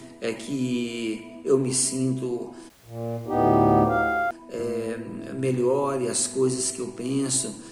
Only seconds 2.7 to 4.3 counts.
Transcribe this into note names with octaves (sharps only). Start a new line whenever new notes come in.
A#2
D2 A2 B3 D#4 G4
F5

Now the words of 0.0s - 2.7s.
é que eu me sinto